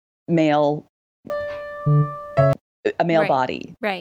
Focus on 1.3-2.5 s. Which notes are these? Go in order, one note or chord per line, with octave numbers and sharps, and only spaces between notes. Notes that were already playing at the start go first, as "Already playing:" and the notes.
Already playing: D5
D3
C#3 C#5 E5